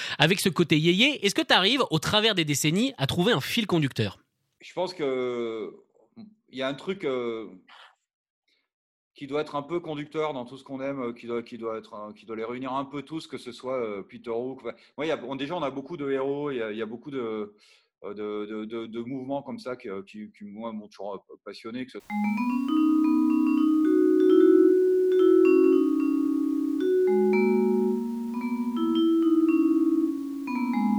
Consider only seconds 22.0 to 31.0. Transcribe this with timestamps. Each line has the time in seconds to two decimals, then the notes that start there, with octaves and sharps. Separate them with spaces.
22.10 G#3
22.24 A#3
22.37 B3
22.50 C#4
22.68 D#4
22.77 C#4
23.04 B3
23.30 C#4
23.47 C#4
23.58 D#4
23.85 F#4
24.20 F#4
24.30 E4
24.40 F#4
25.12 F#4
25.19 E4
25.45 C#4
25.64 C#4
25.72 D#4
26.00 C#4
26.81 F#4
27.07 G#3
27.33 A#3
28.34 B3
28.41 A#3
28.76 E4
28.95 E4
29.22 D#4
29.49 C#4
30.47 B3
30.56 A#3
30.73 G#3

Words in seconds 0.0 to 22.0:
avec ce côté yéyé. Est-ce que tu arrives, au travers des décennies, à trouver un fil conducteur? Je pense que il y a un truc qui doit être un peu conducteur dans tout ce qu'on aime, qui doit, qui, doit être, qui doit les réunir un peu tous, que ce soit Peter Hook. A, déjà, on a beaucoup de héros, il y a, beaucoup de, de, de, mouvements comme ça qui moi, m'ont toujours passionné.